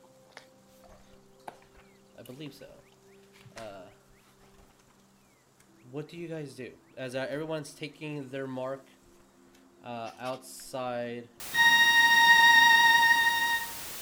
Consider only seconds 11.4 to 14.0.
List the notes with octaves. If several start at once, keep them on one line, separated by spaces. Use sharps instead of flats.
A#5 A#6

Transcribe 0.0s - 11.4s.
I believe so. Uh, what do you guys do? As uh, everyone's taking their mark uh, outside.